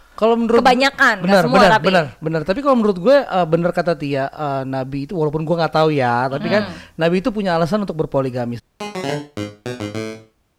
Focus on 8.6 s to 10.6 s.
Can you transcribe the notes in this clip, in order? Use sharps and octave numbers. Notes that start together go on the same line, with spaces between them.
G#3
F#3
C#3
D3
G#2
B2
G#2
A2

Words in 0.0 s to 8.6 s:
Kalau menurut Kebanyakan, nggak benar, semua benar, tapi. benar, benar. Tapi kalau menurut gue uh, benar kata Tia, uh, Nabi itu walaupun gue nggak tahu ya, tapi kan Hmm. Nabi itu punya alasan untuk berpoligami.